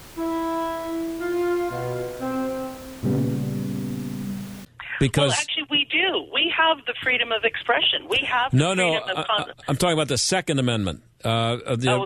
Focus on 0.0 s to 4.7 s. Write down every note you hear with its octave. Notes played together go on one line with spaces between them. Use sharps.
E4
F4
B2
C4
A#2 C#3 G3 B3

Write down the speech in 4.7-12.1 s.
Because well, actually, we do. We have the freedom of expression. We have the no, no, I, am talking about the Second Amendment, uh, the Oh,